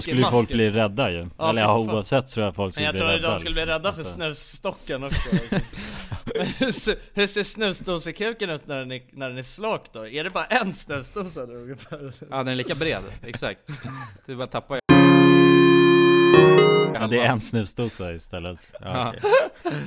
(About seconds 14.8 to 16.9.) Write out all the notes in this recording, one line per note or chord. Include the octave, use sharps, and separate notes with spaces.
C#3 F3 F4
D#3 F#3 F#4
G#4